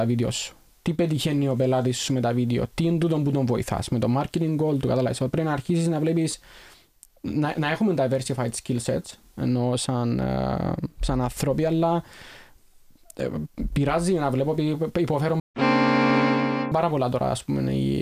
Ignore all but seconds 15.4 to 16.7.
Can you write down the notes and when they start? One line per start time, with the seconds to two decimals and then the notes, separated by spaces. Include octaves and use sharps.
15.56 C#3 A#3 C4 D4